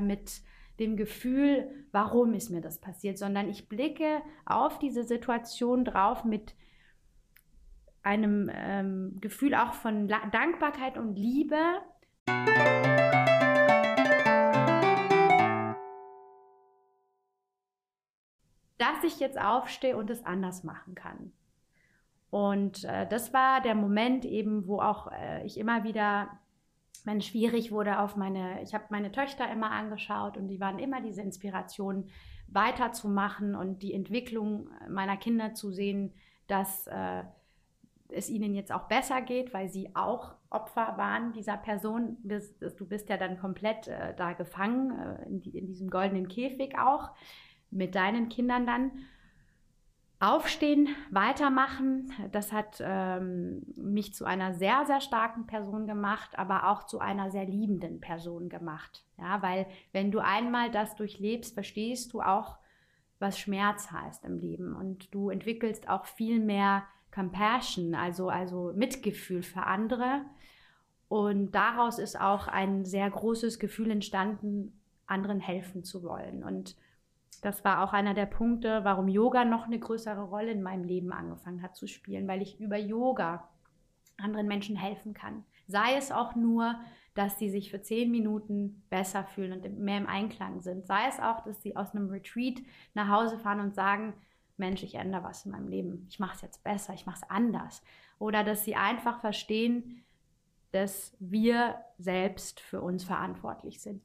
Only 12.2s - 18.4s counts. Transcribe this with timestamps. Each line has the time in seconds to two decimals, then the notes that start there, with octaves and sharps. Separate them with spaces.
12.27 B2 F#4
12.47 A4
12.55 B2 D5
12.66 C5
12.84 C3 D5
12.98 E5
13.12 C3 F#5
13.27 E5
13.40 C4 D5
13.55 D5
13.68 A3 F#5
13.83 E5
13.97 C4 E5
14.05 D5
14.11 C5
14.19 D5
14.26 A3
14.53 C3 C5
14.67 E4
14.82 F#3 G4
14.97 G4
15.10 E3 G4
15.30 F#5
15.39 A2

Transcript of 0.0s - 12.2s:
mit dem Gefühl, warum ist mir das passiert, sondern ich blicke auf diese Situation drauf mit einem ähm, Gefühl auch von La Dankbarkeit und Liebe,